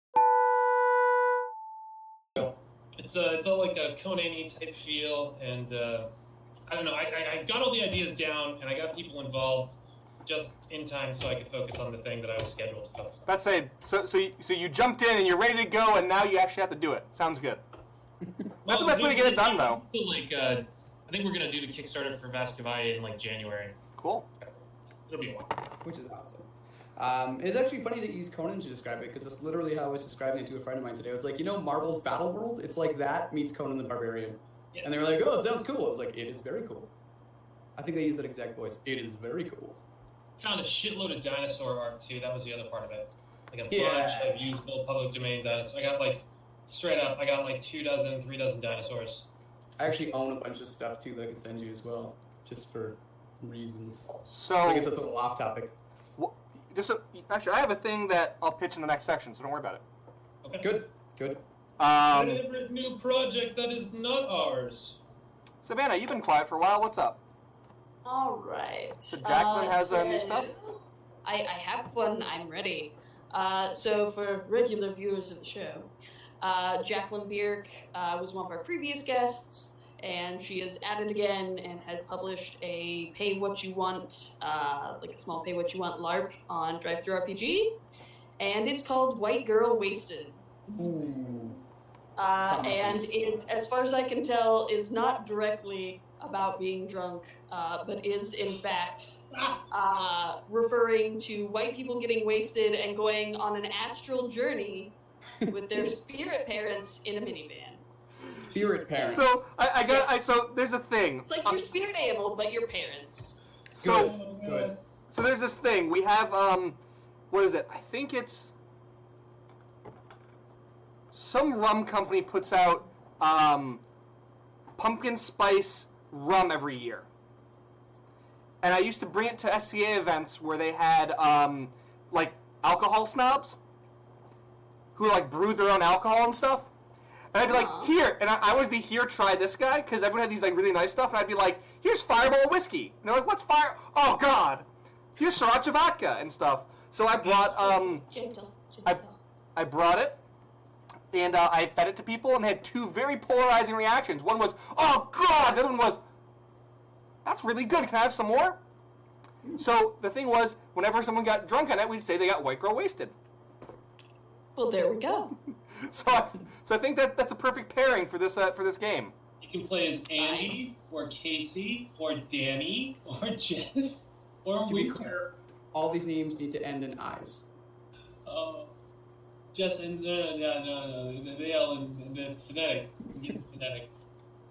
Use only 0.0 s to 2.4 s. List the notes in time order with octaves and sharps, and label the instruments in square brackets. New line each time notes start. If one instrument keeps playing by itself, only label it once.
[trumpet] B4 [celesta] A5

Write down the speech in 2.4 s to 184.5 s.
well. It's uh, it's all like a Conan type feel, and uh, I don't know. I, I, I got all the ideas down, and I got people involved just in time so I could focus on the thing that I was scheduled to focus on. That's a so so you, so you jumped in and you're ready to go, and now you actually have to do it. Sounds good. That's the best way to get it done, though. So, Like, uh, I think we're gonna do the Kickstarter for Vast Kavaya in like January. Cool. It'll be a while. which is awesome. Um, it's actually funny that you use Conan to describe it because that's literally how I was describing it to a friend of mine today. I was like, you know, Marvel's Battle World. It's like that meets Conan the Barbarian, Yeah. and they were like, oh, it sounds cool. I was like, it is very cool. I think they use that exact voice. It is very cool. Found a shitload of dinosaur art too. That was the other part of it. Like a bunch of usable public domain dinosaurs. I got like straight up. I got like two dozen, three dozen dinosaurs. I actually own a bunch of stuff too that I could send you as well, just for reasons. So I guess that's a little off topic. Wh- just a, actually, I have a thing that I'll pitch in the next section, so don't worry about it. Okay. Good, good. Um, Favorite new project that is not ours. Savannah, you've been quiet for a while. What's up? All right. So Jacqueline has, uh, new stuff? I, I have one. I'm ready. Uh, so for regular viewers of the show, uh, Jacqueline Bryk uh, was one of our previous guests, and she is at it again and has published a pay what you want, uh, like a small pay what you want LARP on DriveThruRPG, and it's called White Girl Wasted. Uh, and it, as far as I can tell, is not directly about being drunk, uh, but is in fact uh, referring to white people getting wasted and going on an astral journey with their spirit parents in a minivan. Spirit parents. So I, I got. I, so there's a thing. It's like your spirit animal, but your parents. so Good. Good. so there's this thing. We have um, what is it? I think it's some rum company puts out um, pumpkin spice rum every year. And I used to bring it to SCA events where they had um, like alcohol snobs who like brew their own alcohol and stuff. And I'd be like, here, and I, I was the here, try this guy because everyone had these like really nice stuff, and I'd be like, here's Fireball whiskey. And they're like, what's fire? Oh God, here's Sriracha vodka and stuff. So I brought um, Gentle, I, gentle. I brought it, and uh, I fed it to people, and they had two very polarizing reactions. One was, "Oh God!" The other one was, "That's really good. Can I have some more?" So the thing was, whenever someone got drunk on it, we'd say they got white girl wasted. Well, there we go. So, I, so I think that that's a perfect pairing for this uh, for this game. You can play as Andy, or Casey, or Danny, or Jess, or To be Winter. clear, all these names need to end in eyes. Oh, Jess and no, no, no, no, they all in the phonetic. phonetic.